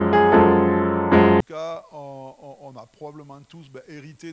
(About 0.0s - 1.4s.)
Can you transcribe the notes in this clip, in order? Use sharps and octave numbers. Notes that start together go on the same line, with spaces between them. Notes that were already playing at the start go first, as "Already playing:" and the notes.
Already playing: F#2 F3 G#3
G#4
F#2 F3 G#3 A4
F#2 F3 G#3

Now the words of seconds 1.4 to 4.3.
cas, on, a probablement tous ben, hérité